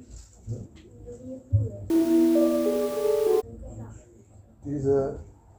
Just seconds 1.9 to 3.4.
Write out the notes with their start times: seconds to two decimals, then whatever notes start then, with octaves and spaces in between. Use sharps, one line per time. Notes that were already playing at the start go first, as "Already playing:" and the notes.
Already playing: E4
2.05 B3
2.35 D5
2.66 G#4
2.97 A4
3.26 F#4